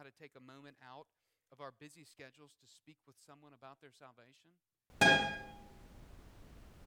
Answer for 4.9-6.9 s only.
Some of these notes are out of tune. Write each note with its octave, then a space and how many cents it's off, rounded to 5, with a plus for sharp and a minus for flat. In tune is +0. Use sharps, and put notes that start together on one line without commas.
G#5 -30